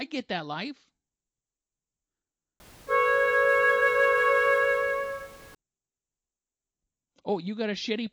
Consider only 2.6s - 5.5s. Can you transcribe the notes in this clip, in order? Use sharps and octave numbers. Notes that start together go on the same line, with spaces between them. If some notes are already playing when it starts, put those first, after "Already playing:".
A4 B4 C#5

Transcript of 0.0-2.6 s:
get that life.